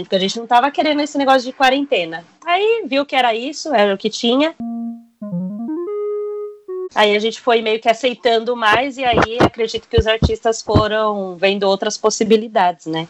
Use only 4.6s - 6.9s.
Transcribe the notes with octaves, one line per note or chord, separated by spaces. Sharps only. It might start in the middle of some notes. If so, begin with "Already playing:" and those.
Already playing: A#3
G#3
F3
F#3
G#3
A#3
D#4
F4
G#4
F#4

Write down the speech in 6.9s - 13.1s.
Aí a gente foi meio que aceitando mais, e aí acredito que os artistas foram vendo outras possibilidades, né?